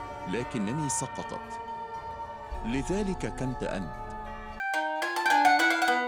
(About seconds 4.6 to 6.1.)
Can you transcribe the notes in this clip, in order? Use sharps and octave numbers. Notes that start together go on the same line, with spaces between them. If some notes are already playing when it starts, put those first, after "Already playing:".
Already playing: G5
D#4
F4 G#5
A5
G5
D4 G#5
F#5
E4 F#5
F5
F#5
B3